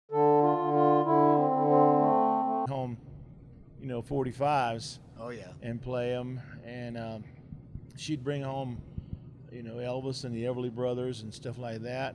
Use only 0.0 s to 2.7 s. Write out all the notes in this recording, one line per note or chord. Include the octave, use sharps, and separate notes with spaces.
D3 A4
F4
D3
F4
D3 E4
C4
D3
C4
A3
A3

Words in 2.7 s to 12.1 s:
home, you know, 45s Oh yeah. and play them. And um, she'd bring home, you know, Elvis and the Everly Brothers and stuff like that.